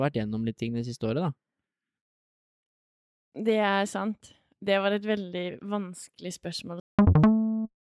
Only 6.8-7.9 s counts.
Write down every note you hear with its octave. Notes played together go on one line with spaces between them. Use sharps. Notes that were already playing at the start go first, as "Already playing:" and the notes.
G#3
F#2
D#3
A3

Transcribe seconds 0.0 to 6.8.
vært gjennom litt ting det siste året, da. det er sant. Det var et veldig vanskelig spørsmål